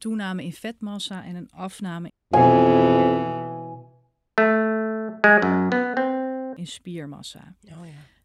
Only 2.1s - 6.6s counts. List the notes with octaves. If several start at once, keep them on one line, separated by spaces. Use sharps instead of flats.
F2 B2 E3 G#5
A3
G#3
F#2
B3
C4